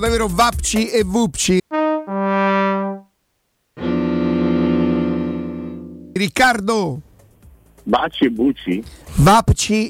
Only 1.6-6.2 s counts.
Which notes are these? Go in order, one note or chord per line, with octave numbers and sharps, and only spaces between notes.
D#4
G3
E2 F3 D4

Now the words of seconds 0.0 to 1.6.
davvero Vapci e Vupci.